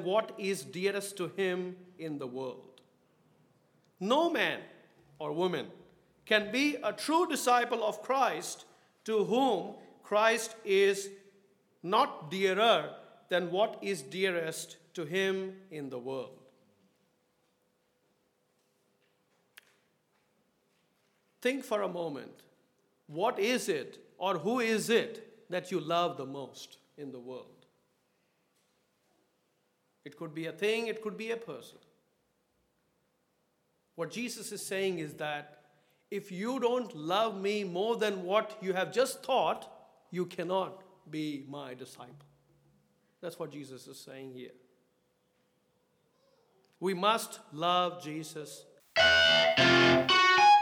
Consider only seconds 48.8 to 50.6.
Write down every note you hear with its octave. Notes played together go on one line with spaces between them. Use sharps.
E5 F#5
C3 F4
F#4
G#5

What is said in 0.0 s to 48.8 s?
what is dearest to him in the world. No man or woman can be a true disciple of Christ to whom Christ is not dearer than what is dearest to him in the world. Think for a moment what is it or who is it that you love the most in the world? It could be a thing, it could be a person. What Jesus is saying is that if you don't love me more than what you have just thought, you cannot be my disciple. That's what Jesus is saying here. We must love Jesus